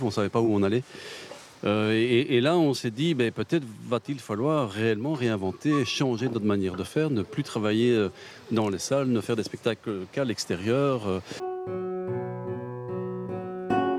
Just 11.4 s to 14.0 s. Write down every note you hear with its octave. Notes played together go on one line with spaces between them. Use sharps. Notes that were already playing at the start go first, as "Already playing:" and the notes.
Already playing: F#4
F#3
B2
B2
F#3
F#3
C#3 F#4